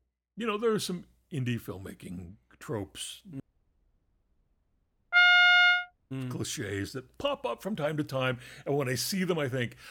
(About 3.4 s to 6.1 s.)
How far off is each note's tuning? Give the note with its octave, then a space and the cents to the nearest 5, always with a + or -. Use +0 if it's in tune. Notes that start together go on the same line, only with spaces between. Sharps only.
F5 +40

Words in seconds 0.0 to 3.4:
you know, there are some indie filmmaking tropes,